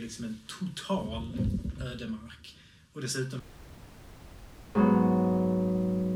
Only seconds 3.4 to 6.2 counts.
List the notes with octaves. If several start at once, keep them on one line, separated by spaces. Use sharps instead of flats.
G#2 F#3 B3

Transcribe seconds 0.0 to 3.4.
liksom en total ödemark. Och dessutom